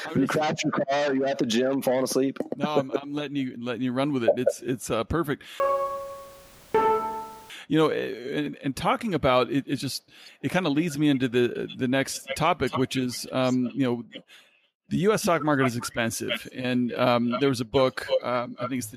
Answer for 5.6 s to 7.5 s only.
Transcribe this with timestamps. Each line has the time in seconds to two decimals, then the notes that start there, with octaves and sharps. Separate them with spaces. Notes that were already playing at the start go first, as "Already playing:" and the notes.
Already playing: C#5
6.75 A4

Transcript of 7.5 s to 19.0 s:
You know, and, and talking about it, it just it kind of leads me into the the next topic, which is um, you know the U.S. stock market is expensive, and um, there was a book, um, I think it's the